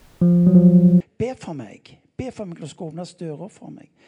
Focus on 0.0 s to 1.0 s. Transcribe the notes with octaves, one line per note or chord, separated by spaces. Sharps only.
F3
F#3
F3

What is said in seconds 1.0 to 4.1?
'be for meg'. Be for meg til å skal åpnes dører for meg.